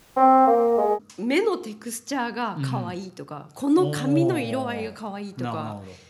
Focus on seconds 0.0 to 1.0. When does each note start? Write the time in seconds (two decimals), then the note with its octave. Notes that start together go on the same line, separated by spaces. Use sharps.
0.16 C4
0.47 A#3
0.78 G#3